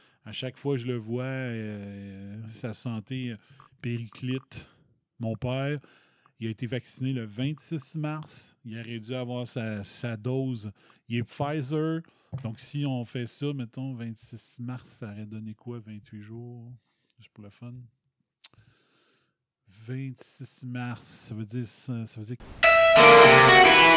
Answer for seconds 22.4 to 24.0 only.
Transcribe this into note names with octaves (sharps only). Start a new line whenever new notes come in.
E5
D3 A#3
C3
F#4
E4 B4